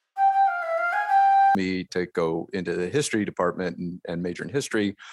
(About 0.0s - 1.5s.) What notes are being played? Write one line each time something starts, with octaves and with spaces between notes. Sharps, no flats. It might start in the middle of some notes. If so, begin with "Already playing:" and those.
G5
G5
F5
E5
F5
G#5
G5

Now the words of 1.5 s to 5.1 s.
me to go into the history department and, and major in history,